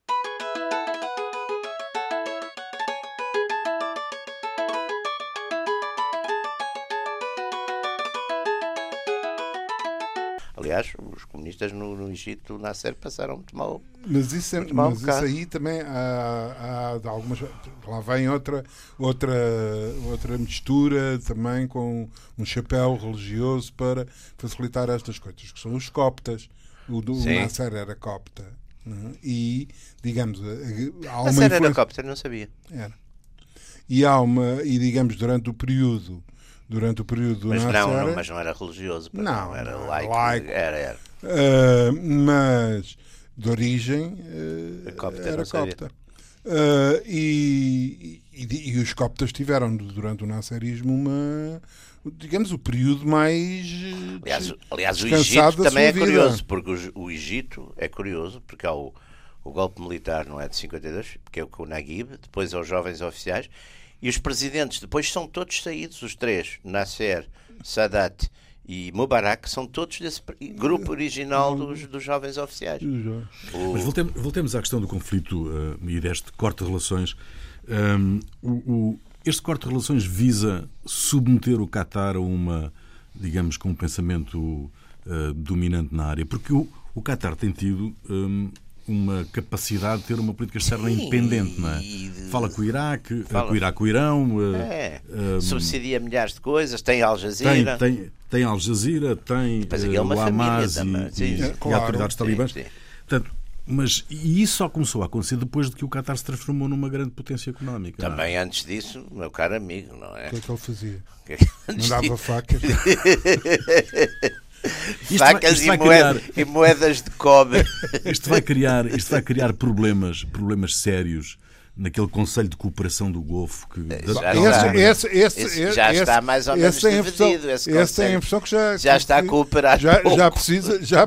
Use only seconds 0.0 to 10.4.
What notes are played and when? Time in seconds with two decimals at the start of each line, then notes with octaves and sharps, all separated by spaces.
0.09 B4 B5
0.24 G#4 C#6
0.40 B4 E5
0.55 E4
0.71 A4 F#5
0.87 E4
0.94 E5
1.02 B4 F#5
1.17 G#4
1.33 B4
1.49 G#4
1.63 C#5 E5
1.79 C#5
1.95 A4 F#5
2.11 E4
2.26 C#5 E5
2.42 C#5
2.57 C#5 F#5
2.73 C#5
2.79 A5
2.88 C#5 G#5
3.03 C#5
3.19 B4
3.34 G#4
3.49 G#4 A5
3.65 E4
3.81 D5
3.96 D5
4.12 C#5
4.27 C#5
4.43 A4
4.58 E4
4.69 C#6
4.73 B4 B5
4.89 G#4
5.05 D5 C#6
5.20 D5
5.36 G#4 C#6
5.51 E4
5.66 G#4 B5
5.82 D5
5.97 A4 B5
6.13 E4
6.24 G#5
6.28 G#4 A5
6.44 D5
6.60 C#5 G#5
6.75 C#5
6.90 G#4 A5
7.06 D5
7.21 B4 B5
7.37 F#4
7.52 B4 C#6
7.68 F#4
7.83 D5 C#6
7.99 D5
8.05 D6
8.14 B4 C#6
8.29 E4
8.45 G#4 A5
8.61 E4
8.76 C#5 G#5
8.92 C#5
9.07 G#4 F#5
9.23 E4
9.38 B4 C#6
9.54 F#4
9.69 A4 B5
9.79 B5
9.84 E4
10.00 A4
10.16 F#4